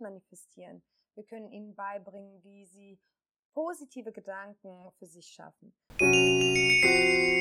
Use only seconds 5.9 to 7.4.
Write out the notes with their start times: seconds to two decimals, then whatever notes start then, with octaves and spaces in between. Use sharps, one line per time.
5.99 C3 F#3 C#4 F#4 D#7
6.13 F7
6.27 F7
6.41 F7
6.56 C#7
6.70 C#7
6.83 F3 C4 F#4 C7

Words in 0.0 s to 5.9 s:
manifestieren. Wir können ihnen beibringen, wie sie positive Gedanken für sich schaffen.